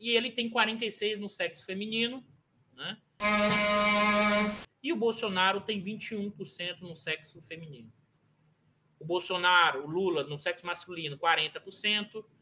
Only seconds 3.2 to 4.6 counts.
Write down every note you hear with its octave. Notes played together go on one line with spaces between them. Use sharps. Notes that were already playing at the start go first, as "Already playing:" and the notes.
Already playing: G#3
G#3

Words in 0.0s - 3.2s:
E ele tem 46% no sexo feminino. Né?